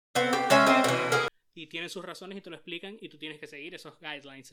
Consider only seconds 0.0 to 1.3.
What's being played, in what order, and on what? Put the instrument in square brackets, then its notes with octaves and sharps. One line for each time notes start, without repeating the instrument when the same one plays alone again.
[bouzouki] B3 C4
G4
G#3 C#4 E5 G#5
C4 A#4 C5 D#5
B2 E3
A#3 E4 G#4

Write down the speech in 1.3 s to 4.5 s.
y tienen sus razones y te lo explican y tú tienes que seguir esos guidelines,